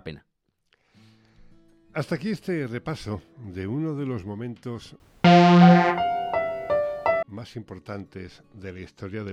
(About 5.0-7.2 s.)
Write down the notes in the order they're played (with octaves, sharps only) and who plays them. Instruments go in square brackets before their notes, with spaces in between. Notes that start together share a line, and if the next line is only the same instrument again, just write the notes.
[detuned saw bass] F3 [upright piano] F5
[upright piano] F#5
F5
E5
D5
E5